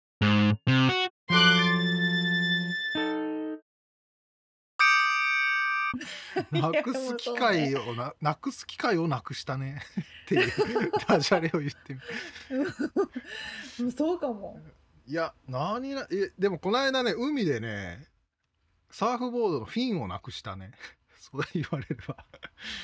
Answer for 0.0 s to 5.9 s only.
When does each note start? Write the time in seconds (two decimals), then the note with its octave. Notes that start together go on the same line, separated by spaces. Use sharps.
0.22 G#2
0.68 C3
0.89 F#4
1.30 F3 F#3 A4 C6 D6 F#6
1.63 A6
2.95 D#4 A4
4.79 D6 D#6 G6 C#7 D7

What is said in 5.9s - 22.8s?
のなくす機会をな、なくす機会をなくしたね。っていうダジャレを言ってみうん そうかも。いや、何な、え、でもこの間ね、海でね、サーフボードのフィンをなくしたね。そう言われれば。